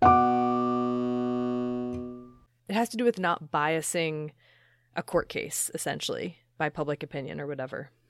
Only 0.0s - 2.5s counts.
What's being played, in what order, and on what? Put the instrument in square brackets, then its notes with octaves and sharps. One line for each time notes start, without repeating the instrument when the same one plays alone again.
[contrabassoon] B2 [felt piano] F#5 D6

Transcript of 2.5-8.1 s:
It has to do with not biasing a court case, essentially, by public opinion or whatever.